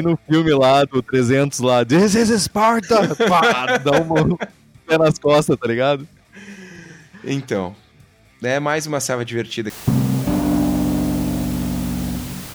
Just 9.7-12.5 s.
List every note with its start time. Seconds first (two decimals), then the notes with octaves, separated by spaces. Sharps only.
9.87 C3 G3 A3
10.26 F#1 B1 D4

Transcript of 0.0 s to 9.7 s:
no filme lá do 300 lá. This is Sparta! Pá, dá um pé nas costas, tá ligado? Então, é mais uma selva divertida